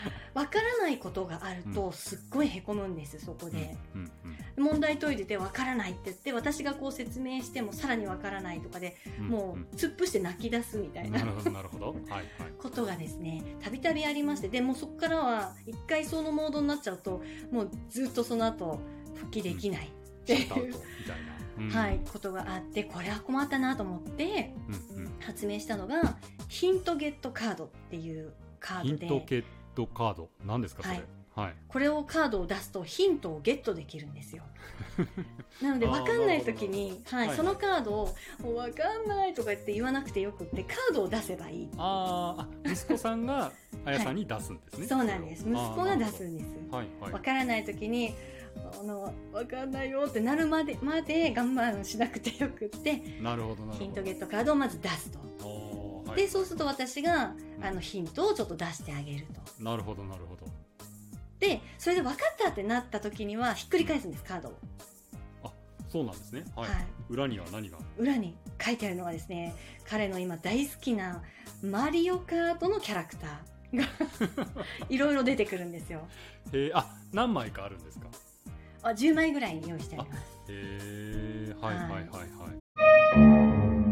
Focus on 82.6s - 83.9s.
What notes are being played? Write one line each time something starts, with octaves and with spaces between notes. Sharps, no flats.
D#5
D2
G#2